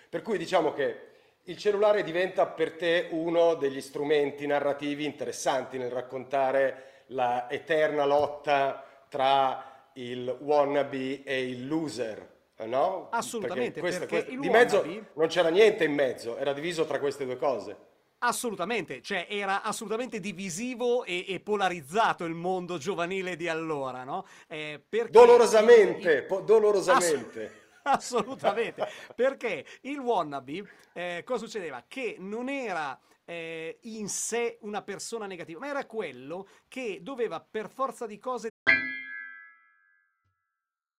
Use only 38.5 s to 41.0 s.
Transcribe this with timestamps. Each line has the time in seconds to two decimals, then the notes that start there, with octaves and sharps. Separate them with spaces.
38.67 G6 G#6 B6 C7 D7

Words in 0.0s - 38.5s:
Per cui diciamo che il cellulare diventa per te uno degli strumenti narrativi interessanti nel raccontare la eterna lotta tra il wannabe e il loser, eh, no? Perché Assolutamente, perché questa- il di mezzo wannabe non c'era niente in mezzo, era diviso tra queste due cose. Assolutamente, cioè era assolutamente divisivo e, e polarizzato il mondo giovanile di allora, no? Eh, perché il, il- Dolorosamente, po- Ass- dolorosamente. Assolutamente, perché il wannabe, eh, cosa succedeva? Che non era eh, in sé una persona negativa, ma era quello che doveva per forza di cose